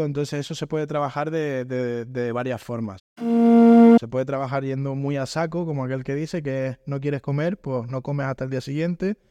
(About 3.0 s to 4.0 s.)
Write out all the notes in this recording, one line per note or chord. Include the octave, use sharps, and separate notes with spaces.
A#3